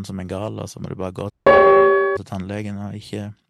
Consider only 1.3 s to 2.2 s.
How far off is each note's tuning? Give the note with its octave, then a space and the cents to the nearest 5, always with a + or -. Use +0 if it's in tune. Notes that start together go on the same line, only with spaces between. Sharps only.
G4 +0 C#5 +25